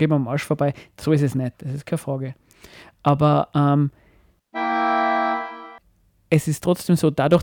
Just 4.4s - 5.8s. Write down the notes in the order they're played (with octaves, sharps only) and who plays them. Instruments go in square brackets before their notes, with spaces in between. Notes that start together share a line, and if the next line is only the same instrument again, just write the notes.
[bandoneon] A#3 E4 E5 G5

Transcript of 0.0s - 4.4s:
geht am Arsch vorbei. So ist es nicht, das ist keine Frage. Aber ähm,